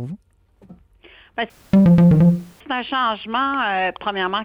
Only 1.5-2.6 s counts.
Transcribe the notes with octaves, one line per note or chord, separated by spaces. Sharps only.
G3
F3
F3
D#3
F3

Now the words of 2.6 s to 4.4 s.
c'est un changement, premièrement,